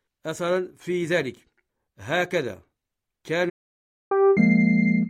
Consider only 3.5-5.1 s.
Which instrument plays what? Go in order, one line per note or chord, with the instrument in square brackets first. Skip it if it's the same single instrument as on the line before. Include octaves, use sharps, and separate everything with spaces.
[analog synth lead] G4
[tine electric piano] F3 G#3 A#3 [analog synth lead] C7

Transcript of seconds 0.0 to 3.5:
أثرا في ذلك. هكذا كان